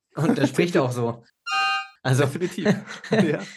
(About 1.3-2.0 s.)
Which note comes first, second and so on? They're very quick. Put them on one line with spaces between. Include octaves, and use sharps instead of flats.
F6 D#6 G5